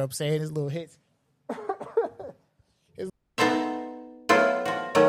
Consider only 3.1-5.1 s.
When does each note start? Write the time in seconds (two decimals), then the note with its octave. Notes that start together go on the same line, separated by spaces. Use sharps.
3.38 B3 D#4 A4 C5 E5
4.29 F#3 A3 B3 E4 F4
4.65 F3 F#4
4.95 D#3 F#3 A3 C#4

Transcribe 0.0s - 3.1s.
know what I'm saying? His little hits. his